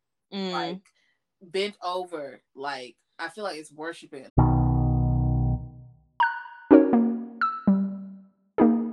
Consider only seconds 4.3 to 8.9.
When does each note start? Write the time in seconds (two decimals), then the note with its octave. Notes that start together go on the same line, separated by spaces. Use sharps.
4.37 B1 B2 D#3
6.20 A#5 F#6
6.71 C#4 D#4 F#4 A#4 C#5
6.93 A#3
7.41 E6
7.67 G3
8.58 A#3 D#4 G#4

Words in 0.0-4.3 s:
mm. like bent over, like I feel like it's worshiping.